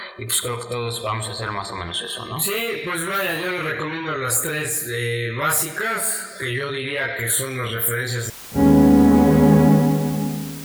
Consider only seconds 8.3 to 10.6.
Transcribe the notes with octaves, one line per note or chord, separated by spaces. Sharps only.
D#2 G#3 B3 C#4